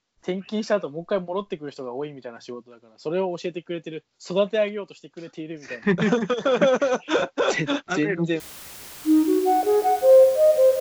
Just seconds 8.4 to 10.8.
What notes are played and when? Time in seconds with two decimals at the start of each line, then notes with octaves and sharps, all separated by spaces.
9.06 D#4
9.27 F#4
9.46 F#5
9.65 G#4
9.83 F#5
10.02 C5
10.36 D#5
10.56 C5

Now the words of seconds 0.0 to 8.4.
転勤した後もう一回戻ってくる人が多いみたいな仕事だからそれを教えてくれてる育て上げようとしてくれているみたいな。6 全然。